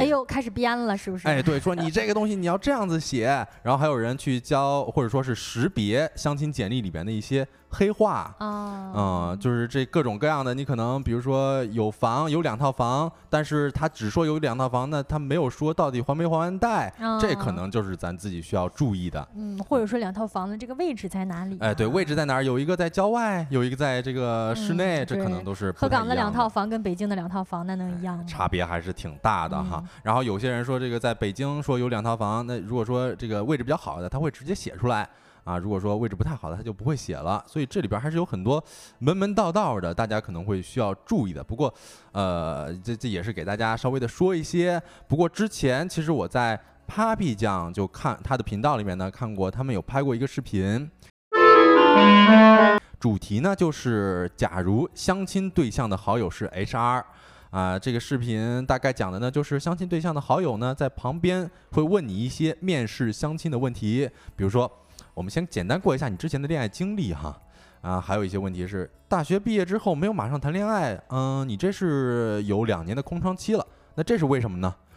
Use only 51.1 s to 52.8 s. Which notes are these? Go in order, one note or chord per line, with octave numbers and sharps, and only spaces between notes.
E2 B2 F4 A4
E4 G#4
D4 F4
G#3
A3
G#3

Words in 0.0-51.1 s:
哎呦，开始编了是不是？哎，对，说你这个东西你要这样子写，然后还有人去教或者说是识别相亲简历里边的一些黑话啊，嗯，就是这各种各样的，你可能比如说有房有两套房，但是他只说有两套房，那他没有说到底还没还完贷，这可能就是咱自己需要注意的。嗯，或者说两套房的这个位置在哪里？哎，对，位置在哪儿？有一个在郊外，有一个在这个室内，这可能都是。鹤岗的两套房跟北京的两套房，那能一样吗？差别还是挺大的哈。然后有些人说这个在北京说有两套房，那如果说这个位置比较好的，他会直接写出来。啊，如果说位置不太好的，他就不会写了，所以这里边还是有很多门门道道的，大家可能会需要注意的。不过，呃，这这也是给大家稍微的说一些。不过之前其实我在 Papi 酱就看他的频道里面呢，看过他们有拍过一个视频，